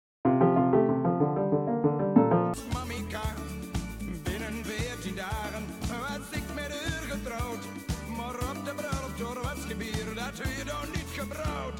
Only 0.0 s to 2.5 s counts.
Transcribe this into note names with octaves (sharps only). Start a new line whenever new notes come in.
C3 F4
F3 G4
C3 F4
A3 G4
C3
F3
D3
G3
D3
A#3
D3
G3
A#2 A4
F3